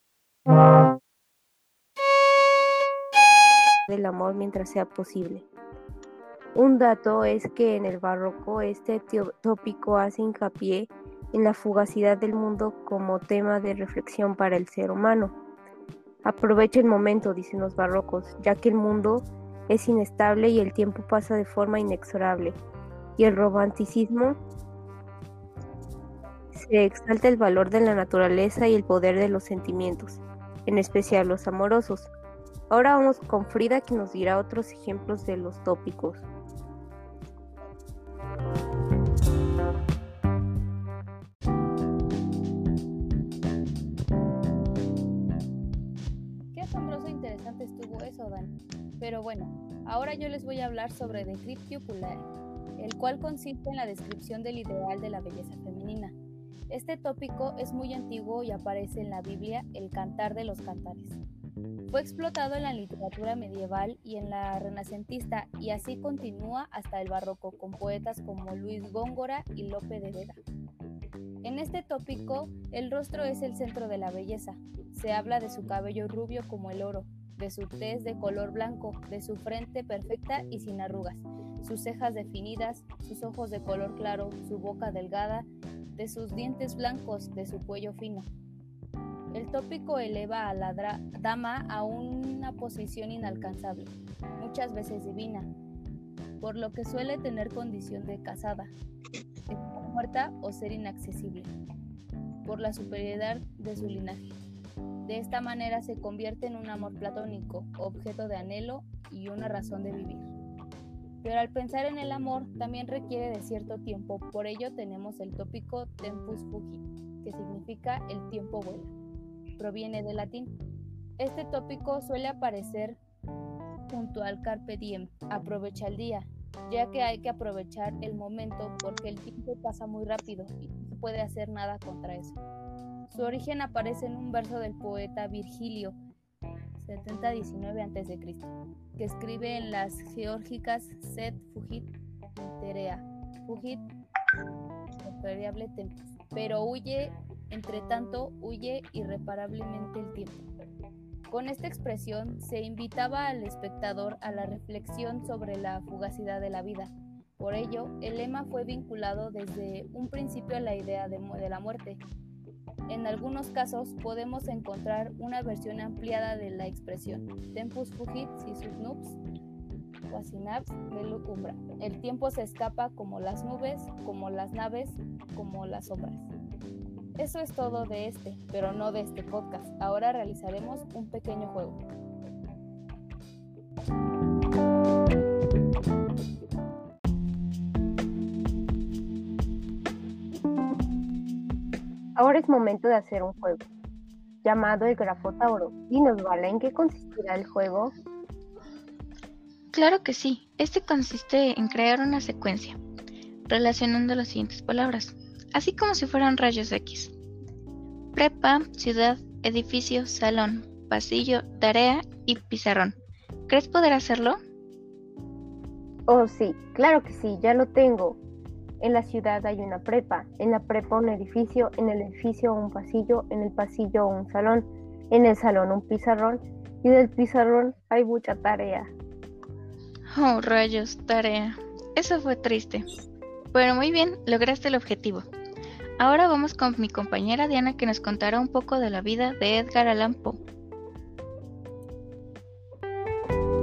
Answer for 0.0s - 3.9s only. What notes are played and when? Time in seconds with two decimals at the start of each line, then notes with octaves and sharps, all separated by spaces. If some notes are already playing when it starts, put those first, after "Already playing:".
0.47 C3 D#3 C4
2.00 C#5
3.14 G#5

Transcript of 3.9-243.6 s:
del amor mientras sea posible. Un dato es que en el barroco este tópico hace hincapié en la fugacidad del mundo como tema de reflexión para el ser humano. Aprovecha el momento, dicen los barrocos, ya que el mundo es inestable y el tiempo pasa de forma inexorable. Y el romanticismo se exalta el valor de la naturaleza y el poder de los sentimientos, en especial los amorosos. Ahora vamos con Frida que nos dirá otros ejemplos de los tópicos. Qué asombroso e interesante estuvo eso, Dan. Pero bueno, ahora yo les voy a hablar sobre Decryptio Pulare, el cual consiste en la descripción del ideal de la belleza femenina. Este tópico es muy antiguo y aparece en la Biblia, el Cantar de los Cantares. Fue explotado en la literatura medieval y en la renacentista y así continúa hasta el barroco con poetas como Luis Góngora y Lope de Vega. En este tópico, el rostro es el centro de la belleza. Se habla de su cabello rubio como el oro, de su tez de color blanco, de su frente perfecta y sin arrugas, sus cejas definidas, sus ojos de color claro, su boca delgada, de sus dientes blancos, de su cuello fino. El tópico eleva a la dama a una posición inalcanzable, muchas veces divina, por lo que suele tener condición de casada, estar muerta o ser inaccesible, por la superioridad de su linaje. De esta manera se convierte en un amor platónico, objeto de anhelo y una razón de vivir. Pero al pensar en el amor también requiere de cierto tiempo, por ello tenemos el tópico tempus fugit, que significa el tiempo vuela. Proviene del latín. Este tópico suele aparecer junto al carpe diem, aprovecha el día, ya que hay que aprovechar el momento porque el tiempo pasa muy rápido y no se puede hacer nada contra eso. Su origen aparece en un verso del poeta Virgilio, 70-19 a.C., que escribe en las geórgicas Sed Fugit Terea, Fugit variable tempus, pero huye, entre tanto, huye irreparablemente el tiempo. Con esta expresión se invitaba al espectador a la reflexión sobre la fugacidad de la vida. Por ello, el lema fue vinculado desde un principio a la idea de, de la muerte, en algunos casos podemos encontrar una versión ampliada de la expresión tempus fugit sisus nubs quasinaps velucumbra. El tiempo se escapa como las nubes, como las naves, como las sombras. Eso es todo de este, pero no de este podcast. Ahora realizaremos un pequeño juego. Ahora es momento de hacer un juego llamado el Grafotauro. Dinos, Vale, ¿en qué consistirá el juego? Claro que sí. Este consiste en crear una secuencia, relacionando las siguientes palabras, así como si fueran rayos X. Prepa, ciudad, edificio, salón, pasillo, tarea y pizarrón. ¿Crees poder hacerlo? Oh, sí, claro que sí, ya lo tengo. En la ciudad hay una prepa, en la prepa un edificio, en el edificio un pasillo, en el pasillo un salón, en el salón un pizarrón y en el pizarrón hay mucha tarea. Oh, rayos, tarea. Eso fue triste. Pero muy bien, lograste el objetivo. Ahora vamos con mi compañera Diana que nos contará un poco de la vida de Edgar Allan Poe.